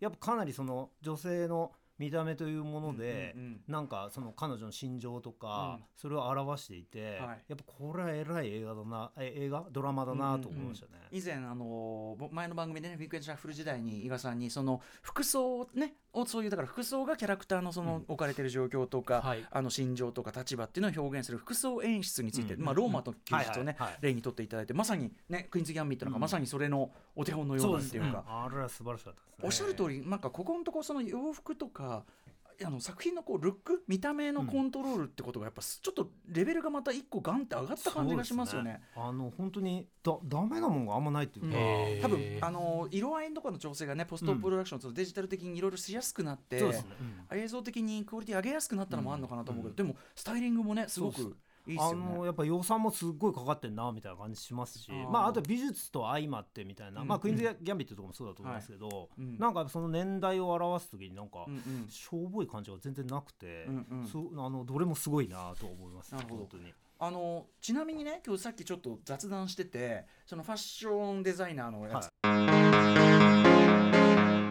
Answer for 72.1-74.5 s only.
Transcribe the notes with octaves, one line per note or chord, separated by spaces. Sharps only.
G#2
D#3 G#3
G#2
D#3 G#3
G#2
F3 G#3 C#4 F4
G#2
F3 G#3 C#4 F4
G#2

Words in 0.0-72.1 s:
やっぱかなりその女性の見た目というもので、うんうんうん。なんかその彼女の心情とか、うん。それを表していて、はい。やっぱこれは偉い映画だなえ映画？ドラマだなと思いましたね。以前あのぼ前の番組でねフィクエンシャッフル時代に伊賀さんにその服装をねをそういうだから服装がキャラクターのその置かれてる状況とか、はい。あの心情とか立場っていうのを表現する服装演出について、うんまあ、ローマと休日をね、はいはいはい。例にとっていただいてまさにねクイーンズ・ギャンビットなんかまさにそれのお手本のようなっていうか、あれは素晴らしかったですね。おっしゃる通りなんかここのところその洋服とかあの作品のこうルック見た目のコントロールってことがやっぱちょっとレベルがまた一個ガンって上がった感じがしますよね。あの本当にだダメなもんがあんまないっていうか、多分あの色合いとかの調整がねポストプロダクションとデジタル的にいろいろしやすくなって、そうですね。映像的にクオリティ上げやすくなったのもあるのかなと思うけど、でもスタイリングもねすごくあいいね。のやっぱ予算もすっごいかかってんなみたいな感じしますし。ー。まあ、あと美術と相まってみたいな、まあ、クイーンズ・ギャンビットとかもそうだと思いますけど、んなんかその年代を表す時になんか、んうん。しょぼい感じが全然なくて、んうん。そうあのどれもすごいなと思います本当に。あのちなみにね今日さっきちょっと雑談しててそのファッションデザイナーのやつはい。